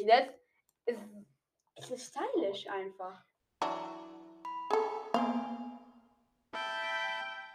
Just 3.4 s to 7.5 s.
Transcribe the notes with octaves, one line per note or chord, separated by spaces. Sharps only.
E3 F#3 D4
B5
G#4 A4
A#3 B3 C5 F5 G#5
E5 G5 A5 B5